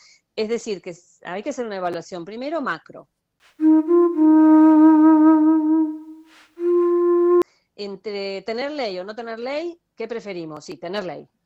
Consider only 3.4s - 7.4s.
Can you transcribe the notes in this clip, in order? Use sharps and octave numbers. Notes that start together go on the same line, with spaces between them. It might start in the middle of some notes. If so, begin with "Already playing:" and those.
D#4
F4
D#4
F4